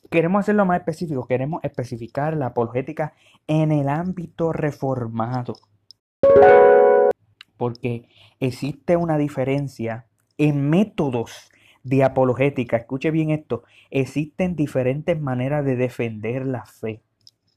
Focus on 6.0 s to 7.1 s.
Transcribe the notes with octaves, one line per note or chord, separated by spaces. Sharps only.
C#5
A#4
G#4
F#5
B4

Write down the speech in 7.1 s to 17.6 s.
porque existe una diferencia en métodos de apologética. Escuche bien esto, existen diferentes maneras de defender la fe.